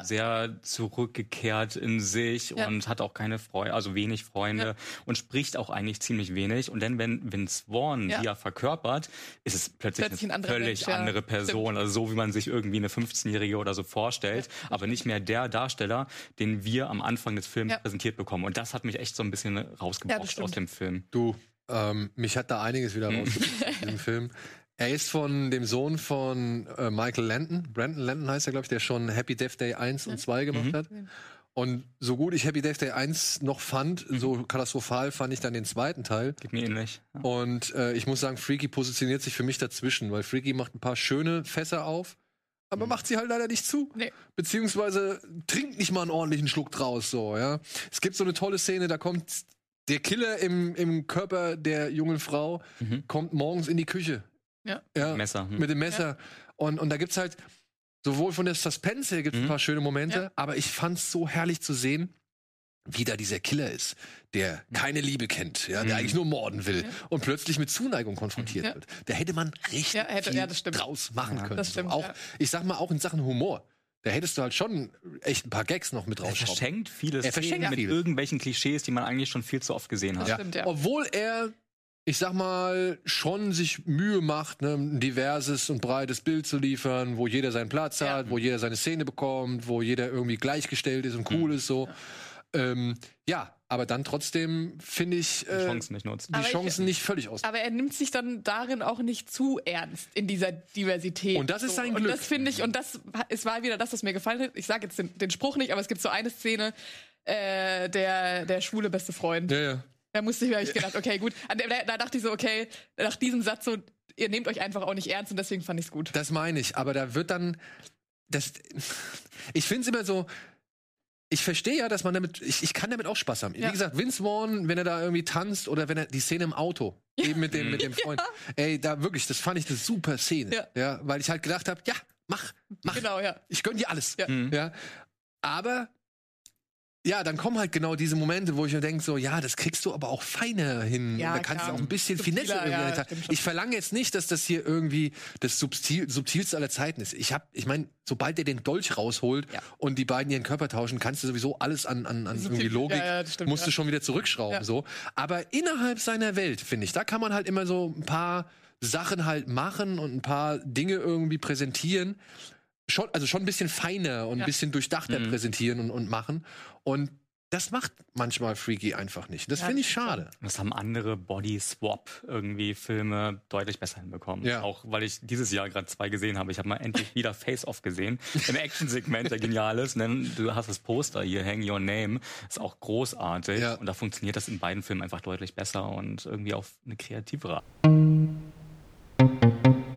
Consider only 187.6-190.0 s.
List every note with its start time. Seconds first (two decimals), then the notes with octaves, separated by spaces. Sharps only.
187.84 D#3
189.19 C3
189.42 A#2
189.65 C3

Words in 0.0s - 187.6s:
sehr zurückgekehrt in sich ja. und hat auch keine Freunde, also wenig Freunde und spricht auch eigentlich ziemlich wenig. Und dann, wenn Vince Vaughn die ja verkörpert, ist es plötzlich, plötzlich eine völlig Mensch, andere Person. Stimmt. Also so, wie man sich irgendwie eine 15-Jährige oder so vorstellt, aber nicht mehr der Darsteller, den wir am Anfang des Films präsentiert bekommen. Und das hat mich echt so ein bisschen rausgebracht aus dem Film. Du Du, ähm, mich hat da einiges wieder mhm. rausgebracht in dem Film. Er ist von dem Sohn von äh, Michael Landon, Brandon Landon heißt er, glaube ich, der schon Happy Death Day 1 und 2 gemacht mhm. hat. Und so gut ich Happy Death Day 1 noch fand, mhm. so katastrophal fand ich dann den zweiten Teil. Geht mir ähnlich. Ja. Und äh, ich muss sagen, Freaky positioniert sich für mich dazwischen, weil Freaky macht ein paar schöne Fässer auf, aber mhm. macht sie halt leider nicht zu. Nee. Beziehungsweise trinkt nicht mal einen ordentlichen Schluck draus, so, ja. Es gibt so eine tolle Szene, da kommt der Killer im, im Körper der jungen Frau mhm. kommt morgens in die Küche. Ja. ja Messer. Hm. Mit dem Messer. Ja. Und, und da gibt's halt, sowohl von der Suspense her gibt's mhm. ein paar schöne Momente, ja. aber ich fand's so herrlich zu sehen, wie da dieser Killer ist, der mhm. keine Liebe kennt, ja, der mhm. eigentlich nur morden will ja. und plötzlich mit Zuneigung konfrontiert ja. wird. Da hätte man richtig ja, hätte, viel draus machen können. Das stimmt, so. Auch, ich sag mal, auch in Sachen Humor. Da hättest du halt schon echt ein paar Gags noch mit rausschrauben. Er verschenkt vieles er verschenkt mit irgendwelchen Klischees, die man eigentlich schon viel zu oft gesehen hat. Ja. Stimmt, ja. Obwohl er ich sag mal, schon sich Mühe macht, ne, ein diverses und breites Bild zu liefern, wo jeder seinen Platz ja. hat, wo jeder seine Szene bekommt, wo jeder irgendwie gleichgestellt ist und cool mhm. ist so. Ja. Ähm, ja, aber dann trotzdem finde ich äh, die Chancen nicht nutzt. Die Chancen nicht völlig aus. Aber er nimmt sich dann darin auch nicht zu ernst in dieser Diversität. Und das ist sein Glück. Und das finde ich und das es war wieder das, was mir gefallen hat. Ich sage jetzt den, den, Spruch nicht, aber es gibt so eine Szene äh, der der schwule beste Freund. Ja, ja. Da musste ich mir ich gedacht, okay, gut. Da, da dachte ich so, okay, nach diesem Satz so, ihr nehmt euch einfach auch nicht ernst und deswegen fand ich's gut. Das meine ich, aber da wird dann das ich finde es immer so ich verstehe ja, dass man damit, ich, ich kann damit auch Spaß haben. Ja. Wie gesagt, Vince Vaughn, wenn er da irgendwie tanzt oder wenn er die Szene im Auto, ja. eben mit dem, mit dem Freund. Ja. Ey, da wirklich, das fand ich eine super Szene. Ja. ja weil ich halt gedacht habe, ja, mach, mach. Genau, ja. Ich gönn dir alles. Ja. ja. Aber ja, dann kommen halt genau diese Momente, wo ich mir denke, so, ja, das kriegst du aber auch feiner hin. Ja, da kannst klar. du auch ein bisschen Finesse ja, Ich verlange jetzt nicht, dass das hier irgendwie das subtil, subtilste aller Zeiten ist. Ich hab, ich meine, sobald der den Dolch rausholt ja. und die beiden ihren Körper tauschen, kannst du sowieso alles an, an, an irgendwie Logik, ja, stimmt, musst du schon wieder zurückschrauben, so. Aber innerhalb seiner Welt, finde ich, da kann man halt immer so ein paar Sachen halt machen und ein paar Dinge irgendwie präsentieren, schon, also schon ein bisschen feiner und ein bisschen durchdachter mhm. präsentieren und, und machen. Und das macht manchmal Freaky einfach nicht. Das ja, finde ich schade. Das haben andere Body-Swap irgendwie Filme deutlich besser hinbekommen. Ja. Auch weil ich dieses Jahr gerade zwei gesehen habe. Ich habe mal endlich wieder Face-Off gesehen. Im Action-Segment, der genial ist. Denn du hast das Poster hier, Hang Your Name. Ist auch großartig. Ja. Und da funktioniert das in beiden Filmen einfach deutlich besser und irgendwie auf eine kreativere